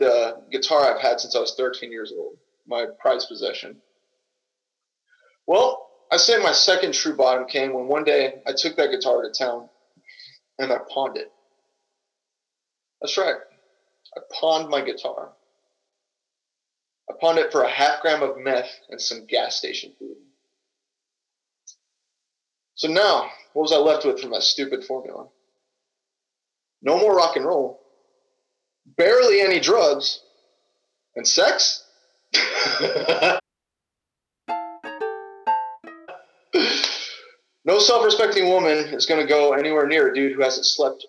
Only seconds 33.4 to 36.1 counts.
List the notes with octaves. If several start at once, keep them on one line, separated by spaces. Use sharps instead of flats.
E4 F5 A5
D#4 C#5 A#5
G4 A4
C5 E5 A5 A#5
E4 D#5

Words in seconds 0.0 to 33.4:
the guitar I've had since I was 13 years old, my prized possession. Well, I say my second true bottom came when one day I took that guitar to town and I pawned it. That's right. I pawned my guitar. I pawned it for a half gram of meth and some gas station food. So now, what was I left with from that stupid formula? No more rock and roll, barely any drugs, and sex?